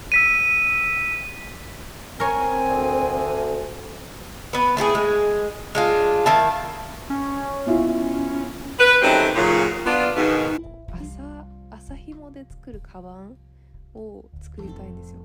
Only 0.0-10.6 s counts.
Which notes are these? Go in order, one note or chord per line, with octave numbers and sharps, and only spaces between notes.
E6 B6 D#7
C4 A#4 C#5 G#5
D2
B3 B4
A3 E4 F4 G#4
G#3
G#3 D4 F4
D#3 E4 F5 A5
C#4
B2 E4 F4
B4
D#3 F#3 A3 C4 C#4 G4
A#2 C#3 F#3
B3 D4 F4
G#2 B2 D#3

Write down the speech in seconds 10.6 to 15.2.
朝朝紐で作るカバンを作りたいんですよ。